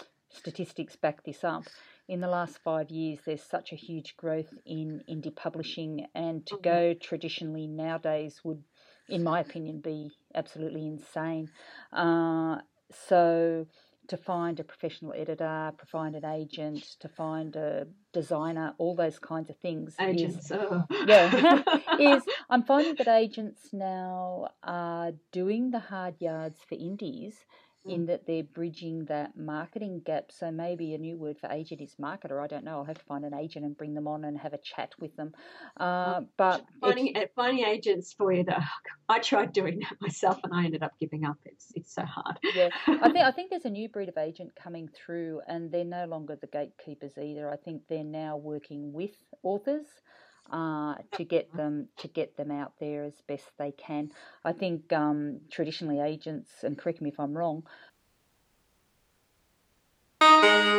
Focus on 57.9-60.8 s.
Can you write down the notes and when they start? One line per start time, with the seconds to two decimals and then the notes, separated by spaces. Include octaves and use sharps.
60.21 D#4
60.43 G#3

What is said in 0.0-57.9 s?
statistics back this up. in the last five years, there's such a huge growth in indie publishing, and to Mm-hmm. go traditionally nowadays would, in my opinion, be absolutely insane. Uh, so to find a professional editor, to find an agent, to find a designer, all those kinds of things is Agents. oh. yeah, is I'm finding that agents now are doing the hard yards for indies in that they're bridging that marketing gap. So maybe a new word for agent is marketer. I don't know. I'll have to find an agent and bring them on and have a chat with them. Uh, but finding finding agents for you that I tried doing that myself and I ended up giving up. It's it's so hard. yeah, I think I think there's a new breed of agent coming through, and they're no longer the gatekeepers either. I think they're now working with authors uh, to get them to get them out there as best they can. I think um, traditionally agents, and correct me if I'm wrong,